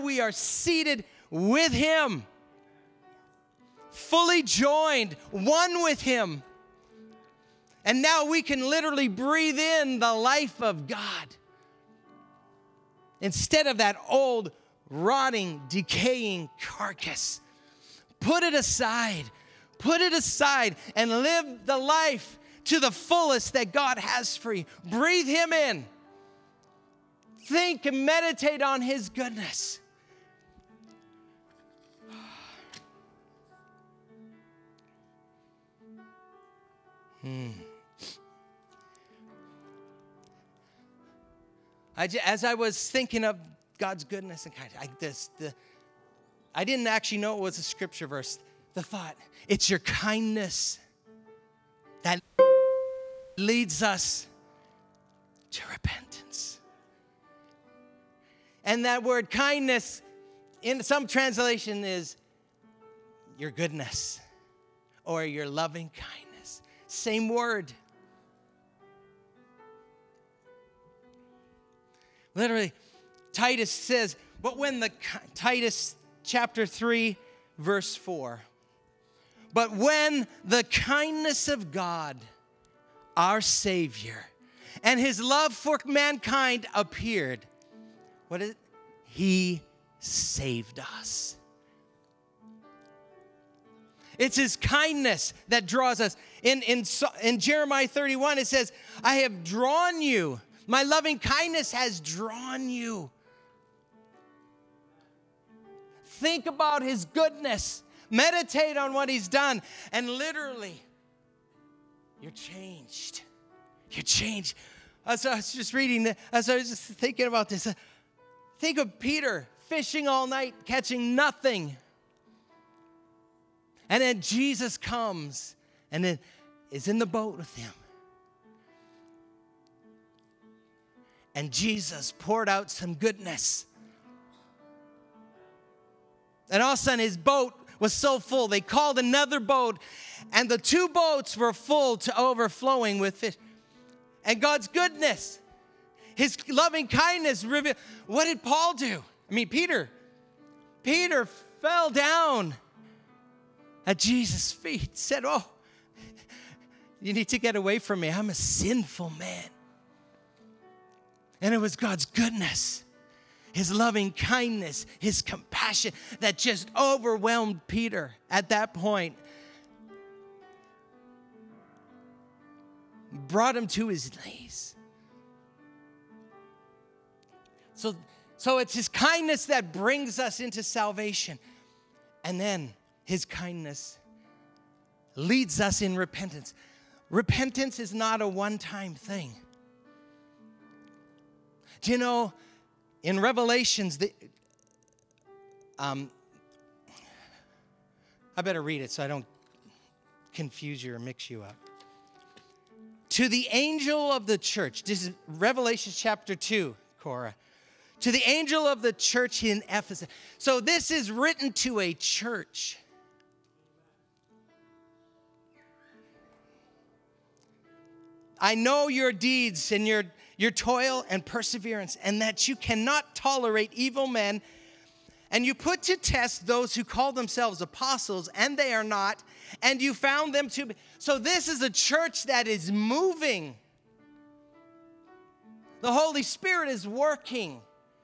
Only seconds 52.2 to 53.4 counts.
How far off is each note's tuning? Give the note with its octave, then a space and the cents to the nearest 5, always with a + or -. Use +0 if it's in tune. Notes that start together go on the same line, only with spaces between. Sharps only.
C5 +5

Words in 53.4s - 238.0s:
leads us to repentance. And that word kindness in some translation is your goodness or your loving kindness. Same word. Literally, Titus says, but when the Titus chapter 3 verse 4. But when the kindness of God, our savior, and his love for mankind appeared, what is it? He saved us. It's his kindness that draws us. In, in, in Jeremiah 31, it says, I have drawn you. My loving kindness has drawn you. Think about his goodness. Meditate on what he's done. And literally, you're changed. You're changed. As I was just reading, as I was just thinking about this, think of Peter fishing all night, catching nothing. And then Jesus comes and then is in the boat with him. And Jesus poured out some goodness and all of a sudden, his boat was so full. They called another boat, and the two boats were full to overflowing with fish. And God's goodness, his loving kindness revealed. What did Paul do? I mean, Peter. Peter fell down at Jesus' feet, said, Oh, you need to get away from me. I'm a sinful man. And it was God's goodness his loving kindness, his compassion that just overwhelmed Peter at that point. Brought him to his knees. So, so it's his kindness that brings us into salvation. And then his kindness leads us in repentance. Repentance is not a one time thing. Do you know? In Revelations, the, um, I better read it so I don't confuse you or mix you up. To the angel of the church, this is Revelation chapter 2, Cora. To the angel of the church in Ephesus. So this is written to a church. I know your deeds and your, your toil and perseverance, and that you cannot tolerate evil men and you put to test those who call themselves apostles, and they are not, and you found them to be. So, this is a church that is moving. The Holy Spirit is working.